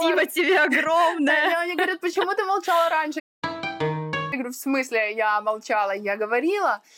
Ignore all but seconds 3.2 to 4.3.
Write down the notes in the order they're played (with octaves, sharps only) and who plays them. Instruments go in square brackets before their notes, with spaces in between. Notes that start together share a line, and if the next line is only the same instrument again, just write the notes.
[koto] E4
G5
D#3
C#5